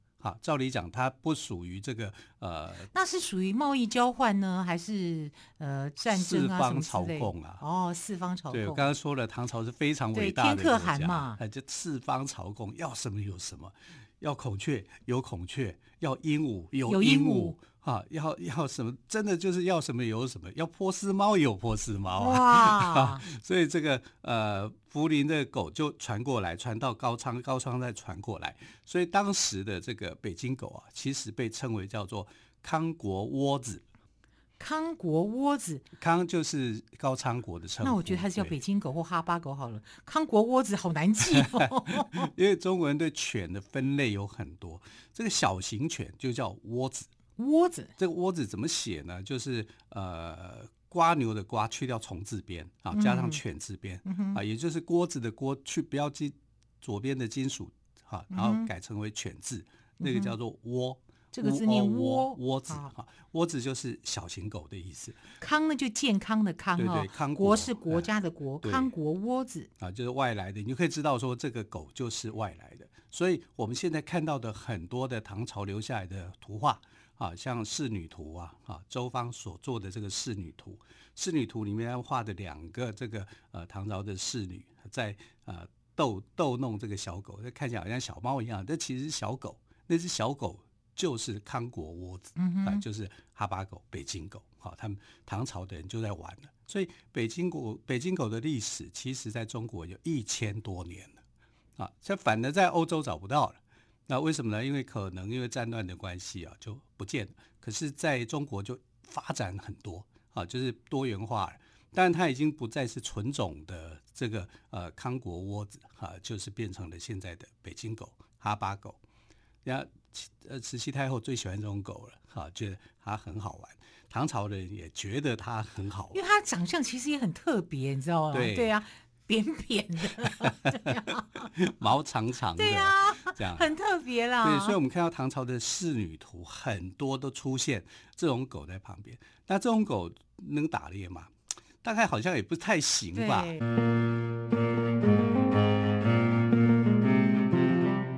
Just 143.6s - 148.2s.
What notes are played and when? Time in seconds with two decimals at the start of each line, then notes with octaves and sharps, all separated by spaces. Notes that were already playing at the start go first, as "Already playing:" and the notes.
Already playing: A#2
143.78 A#3
144.52 A#2 A#3
144.77 A#3
145.02 G#2 G#3
145.19 A#3
145.35 C4
145.52 G#2
146.02 A#2
146.53 A#2 A#3
146.69 A#3
146.86 G#3
147.03 C3
147.52 C3 F3
147.69 F3
147.86 G3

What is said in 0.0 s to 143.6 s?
好，照理讲，它不属于这个呃，那是属于贸易交换呢，还是呃战争啊？四方朝贡啊？哦，四方朝贡。对，我刚刚说了，唐朝是非常伟大的天可汗嘛，就四方朝贡，要什么有什么，要孔雀有孔雀，要鹦鹉有鹦鹉。啊，要要什么？真的就是要什么有什么，要波斯猫有波斯猫 啊！所以这个呃，福林的狗就传过来，传到高昌，高昌再传过来。所以当时的这个北京狗啊，其实被称为叫做康国窝子。康国窝子，康就是高昌国的称呼。那我觉得还是叫北京狗或哈巴狗好了。康国窝子好难记哦，因为中国人对犬的分类有很多，这个小型犬就叫窝子。窝子，这个窝子怎么写呢？就是呃，瓜牛的瓜去掉虫字边啊，加上犬字边、嗯、啊，也就是锅子的锅去不要金左边的金属哈、啊，然后改成为犬字，嗯、那个叫做窝。这个字念窝，窝子哈，窝子就是小型狗的意思。康呢就健康的康哦，对对，康国是国家的国，哎、康国窝子啊，就是外来的，你就可以知道说这个狗就是外来的。所以我们现在看到的很多的唐朝留下来的图画。啊，像仕女图啊，啊，周芳所做的这个仕女图，仕女图里面画的两个这个呃唐朝的仕女在呃逗逗弄这个小狗，这看起来好像小猫一样，这其实是小狗，那只小狗就是康国窝子，嗯啊，就是哈巴狗、北京狗，好、啊，他们唐朝的人就在玩了，所以北京狗、北京狗的历史，其实在中国有一千多年了，啊，这反而在欧洲找不到了。那为什么呢？因为可能因为战乱的关系啊，就不见了。可是在中国就发展很多啊，就是多元化，但它已经不再是纯种的这个呃康国窝子哈、啊，就是变成了现在的北京狗、哈巴狗。然后呃慈禧太后最喜欢这种狗了哈、啊，觉得它很好玩。唐朝人也觉得它很好玩，因为它长相其实也很特别，你知道吗？对对啊。扁扁的，毛长长的，对呀、啊，这样很特别啦。对，所以我们看到唐朝的仕女图很多都出现这种狗在旁边。那这种狗能打猎吗？大概好像也不太行吧。